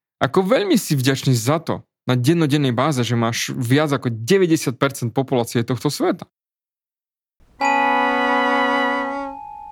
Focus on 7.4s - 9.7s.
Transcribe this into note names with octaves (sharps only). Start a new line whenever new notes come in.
B3 C#4 G#5 A5 B5 D#7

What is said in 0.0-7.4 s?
ako veľmi si vďačný za to, na dennodennej báze, že máš viac ako 90% populácie tohto sveta.